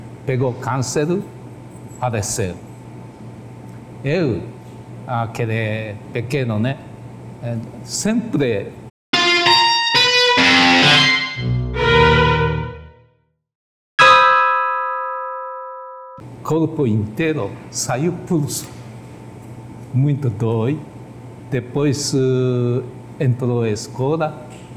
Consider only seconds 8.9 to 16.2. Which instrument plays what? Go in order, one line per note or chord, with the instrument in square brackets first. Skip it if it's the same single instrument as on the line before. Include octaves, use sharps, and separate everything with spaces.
[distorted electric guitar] F4
A#5
B4
F2
D3
C6
[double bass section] B1
[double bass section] D#2 A#2 [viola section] A#4 B4
[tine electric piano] C5 B5 D#6 E6 G#6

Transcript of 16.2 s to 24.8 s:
corpo inteiro saiu pulso, muito dói. Depois uh, entrou a escola,